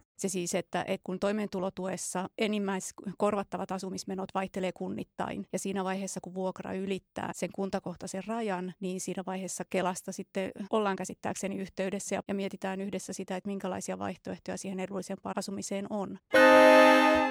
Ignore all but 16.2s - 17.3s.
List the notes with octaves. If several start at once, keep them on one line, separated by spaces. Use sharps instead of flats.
C4 D#4 G#4 C5 D#5 A5 F#6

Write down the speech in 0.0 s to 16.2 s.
Se siis, että kun toimeentulotuessa enimmäiskorvattavat asumismenot vaihtelee kunnittain ja siinä vaiheessa, kun vuokra ylittää sen kuntakohtaisen rajan, niin siinä vaiheessa Kelasta sitten ollaan käsittääkseni yhteydessä ja, mietitään yhdessä sitä, että minkälaisia vaihtoehtoja siihen edullisempaan asumiseen on.